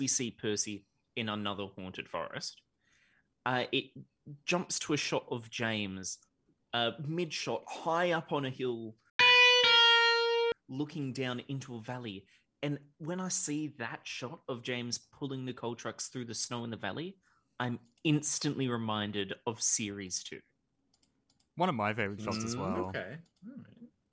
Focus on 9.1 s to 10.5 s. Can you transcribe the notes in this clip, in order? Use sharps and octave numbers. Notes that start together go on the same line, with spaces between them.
B4
A#4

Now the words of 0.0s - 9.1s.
we see Percy in another haunted forest, uh, it jumps to a shot of James, uh, mid shot, high up on a hill,